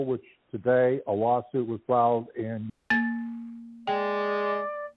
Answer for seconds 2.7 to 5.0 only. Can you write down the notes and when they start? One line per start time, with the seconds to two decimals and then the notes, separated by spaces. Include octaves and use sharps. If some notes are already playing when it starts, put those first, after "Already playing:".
2.90 A#3 A6
3.87 G#3 D5 G5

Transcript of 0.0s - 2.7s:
which today a lawsuit was filed in